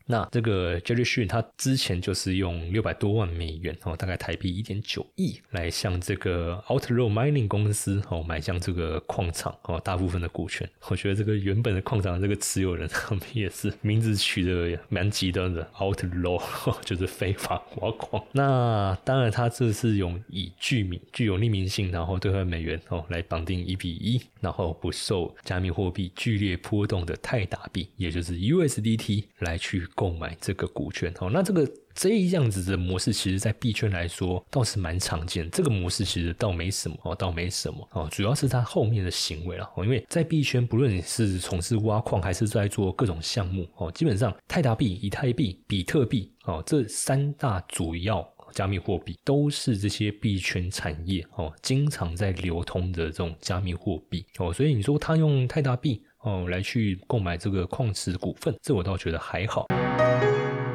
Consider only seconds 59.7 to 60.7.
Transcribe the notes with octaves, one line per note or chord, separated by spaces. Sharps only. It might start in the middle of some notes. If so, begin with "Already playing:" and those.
Already playing: C#2 B2 F#3
D#5
G#4